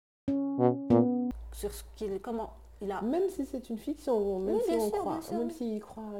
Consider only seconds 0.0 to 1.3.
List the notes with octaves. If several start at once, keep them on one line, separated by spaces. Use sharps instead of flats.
C#4
B2
A#2 B3